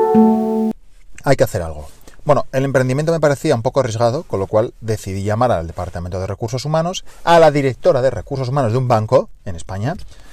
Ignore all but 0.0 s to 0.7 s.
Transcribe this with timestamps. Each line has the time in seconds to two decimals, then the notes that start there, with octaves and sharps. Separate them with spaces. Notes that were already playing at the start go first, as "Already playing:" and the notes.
Already playing: F#4 A4
0.15 A3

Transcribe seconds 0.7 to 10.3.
hay que hacer algo. Bueno, el emprendimiento me parecía un poco arriesgado, con lo cual decidí llamar al Departamento de Recursos Humanos, a la directora de Recursos Humanos de un banco en España,